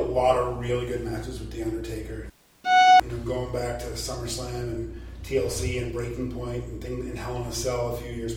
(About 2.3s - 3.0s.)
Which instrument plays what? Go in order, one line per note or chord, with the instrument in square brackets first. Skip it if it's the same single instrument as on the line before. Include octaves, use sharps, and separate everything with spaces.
[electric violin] F#5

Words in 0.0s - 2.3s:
lot of really good matches with The Undertaker.